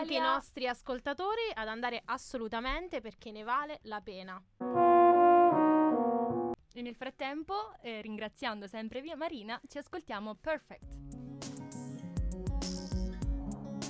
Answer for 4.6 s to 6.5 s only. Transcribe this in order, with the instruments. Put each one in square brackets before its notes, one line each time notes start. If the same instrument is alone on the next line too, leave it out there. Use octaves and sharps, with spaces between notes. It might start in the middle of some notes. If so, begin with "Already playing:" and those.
Already playing: [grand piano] F#3 B3
[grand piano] A#2 [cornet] F4
[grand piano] D4 [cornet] F4
[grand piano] F#3 [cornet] D#4
[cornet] A#3 [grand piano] B3
[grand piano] A#2